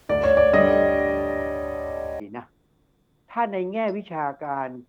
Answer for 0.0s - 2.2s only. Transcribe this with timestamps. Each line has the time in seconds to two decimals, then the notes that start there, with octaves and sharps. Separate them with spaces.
0.09 D2 D5
0.24 C#5
0.37 D5
0.53 D3 G3 D#5